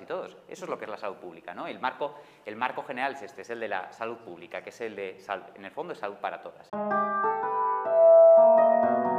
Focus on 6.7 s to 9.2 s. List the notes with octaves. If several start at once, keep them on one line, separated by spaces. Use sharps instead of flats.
G#3
G4
A4
B4
E5
A#3
D#5
B2
F#3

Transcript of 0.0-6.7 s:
y todos. Eso es lo que es la salud pública. ¿no? El, marco, el marco general es este, es el de la salud pública, que es el de, en el fondo, es salud para todas.